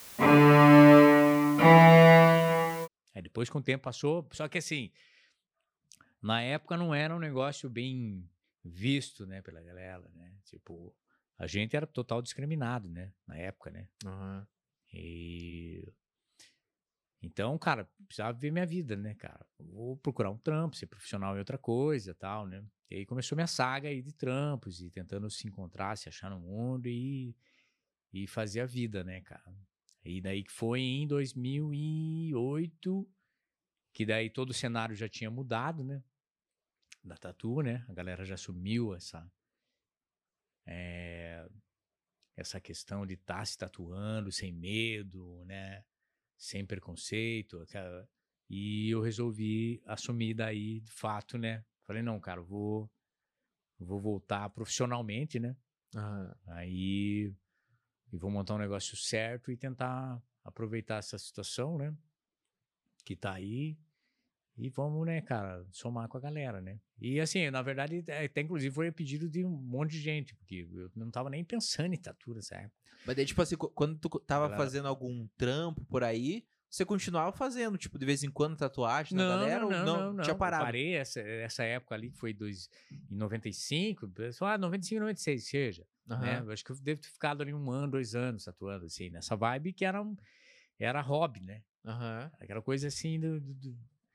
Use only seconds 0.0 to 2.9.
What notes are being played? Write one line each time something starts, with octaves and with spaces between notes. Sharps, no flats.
D3
E3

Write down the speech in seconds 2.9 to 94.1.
Aí depois, com o tempo, passou. Só que assim, na época não era um negócio bem visto, né, pela galera, né? Tipo, a gente era total discriminado, né? Na época, né? Aham. E. Então, cara, precisava ver minha vida, né, cara? Vou procurar um trampo, ser profissional em outra coisa tal, né? E aí começou minha saga aí de trampos e tentando se encontrar, se achar no mundo e, e fazer a vida, né, cara? E daí que foi em 2008 que daí todo o cenário já tinha mudado, né? Da Tatu, né? A galera já assumiu essa é, essa questão de estar se tatuando sem medo, né? Sem preconceito. E eu resolvi assumir daí, de fato, né? Falei, não, cara, vou, vou voltar profissionalmente, né? Aham. Aí e vou montar um negócio certo e tentar aproveitar essa situação, né? Que tá aí. E vamos, né, cara, somar com a galera, né? E assim, na verdade, é, até inclusive foi pedido de um monte de gente, porque eu não tava nem pensando em tatu nessa época. Mas daí, tipo assim, qu- quando tu tava Galera. fazendo algum trampo por aí, você continuava fazendo, tipo, de vez em quando tatuagem na galera? ou não, tinha Eu parado? parei essa, essa época ali, que foi dois, em 95, o pessoal, ah, 95, 96, seja. Né? Aham. Eu acho que eu devo ter ficado ali um ano, dois anos tatuando, assim, nessa vibe que era, um- era hobby, né? Aham. Aquela coisa assim do, do- do-